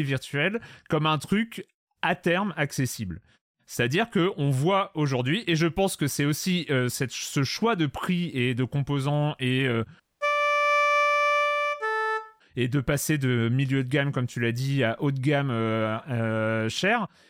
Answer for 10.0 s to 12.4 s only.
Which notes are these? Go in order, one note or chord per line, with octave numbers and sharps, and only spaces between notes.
D5
A4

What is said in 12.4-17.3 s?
et de passer de milieu de gamme, comme tu l'as dit, à haut de gamme cher.